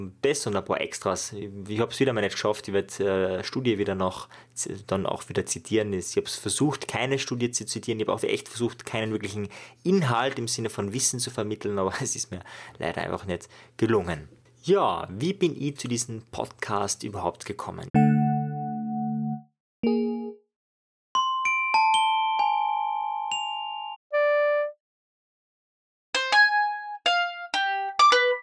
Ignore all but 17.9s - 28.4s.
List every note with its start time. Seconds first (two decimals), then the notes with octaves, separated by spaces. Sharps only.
17.94 D3 A3 F#5
19.83 A#3 G#4
21.15 C6
21.45 D7
21.74 A5
21.94 G7
22.39 G#5
23.32 F7
24.13 D5
26.15 C5
26.32 G#5
27.06 F5
27.54 G4
27.99 D6
28.12 B4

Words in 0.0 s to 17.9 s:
das und ein paar Extras. Ich habe es wieder mal nicht geschafft, ich werde äh, Studie wieder noch dann auch wieder zitieren. Ich habe es versucht, keine Studie zu zitieren. Ich habe auch echt versucht, keinen wirklichen Inhalt im Sinne von Wissen zu vermitteln, aber es ist mir leider einfach nicht gelungen. Ja, wie bin ich zu diesem Podcast überhaupt gekommen?